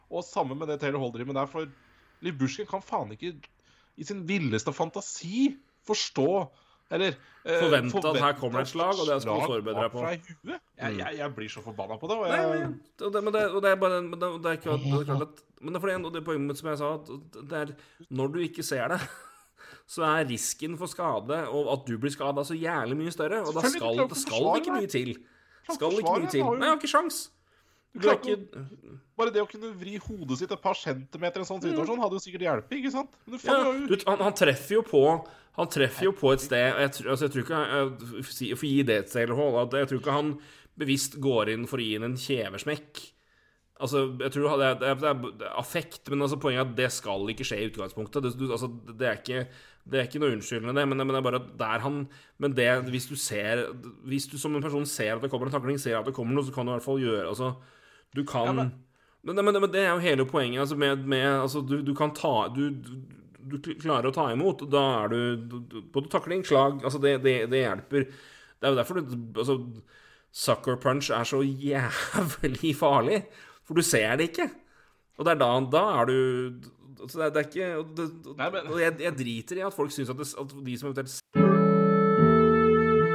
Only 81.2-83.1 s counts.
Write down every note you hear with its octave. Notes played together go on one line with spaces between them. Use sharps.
E3 G3 C#4 A4
G4
A4
E2 E3 A#3 E4 G4
E3